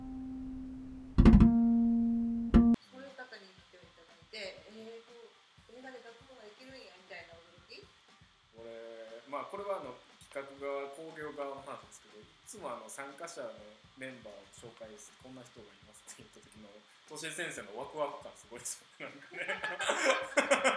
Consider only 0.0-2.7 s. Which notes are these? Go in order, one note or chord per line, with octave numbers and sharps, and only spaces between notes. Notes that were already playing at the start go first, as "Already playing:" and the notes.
Already playing: C4
C4
A#3
G#3
A#3
A#3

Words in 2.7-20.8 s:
そういう方に来ていただいて、えー、こう映画で学問ができるんやみたいな驚き？これまあこれはあの企画側工業側の話ですけどいつもあの参加者のメンバーを紹介するこんな人がいますって言った時の都市先生のワクワク感すごいですよねなんかね。